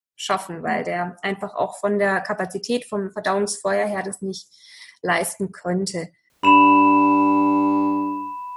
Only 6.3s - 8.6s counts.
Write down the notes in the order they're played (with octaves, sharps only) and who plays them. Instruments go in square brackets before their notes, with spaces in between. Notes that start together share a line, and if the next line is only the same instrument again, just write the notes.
[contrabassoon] G2 [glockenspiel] B5 E7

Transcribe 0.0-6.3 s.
schaffen, weil der einfach auch von der Kapazität vom Verdauungsfeuer her das nicht leisten könnte.